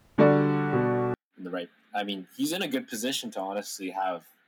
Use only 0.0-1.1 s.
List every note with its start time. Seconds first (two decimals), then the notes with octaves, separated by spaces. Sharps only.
0.18 D3 G3 D4 F#4 A4 D5
0.73 B2